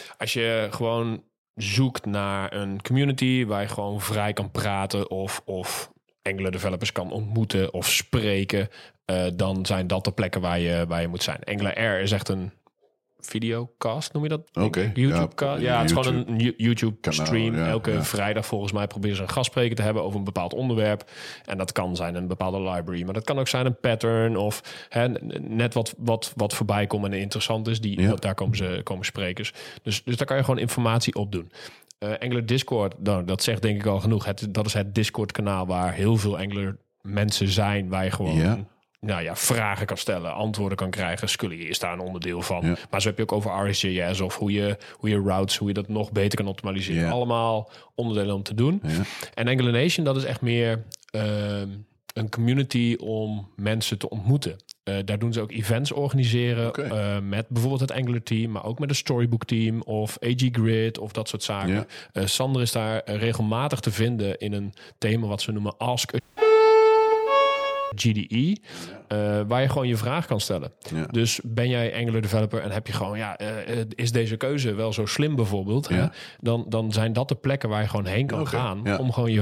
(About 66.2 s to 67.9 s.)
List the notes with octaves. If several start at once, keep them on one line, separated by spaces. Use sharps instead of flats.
A4
C#5